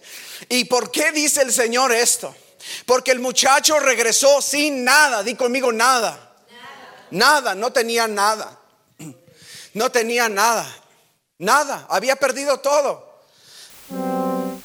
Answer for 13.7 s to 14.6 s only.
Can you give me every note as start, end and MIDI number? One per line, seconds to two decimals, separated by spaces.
13.91 14.55 54
13.91 14.55 55
13.91 14.55 59
13.91 14.55 60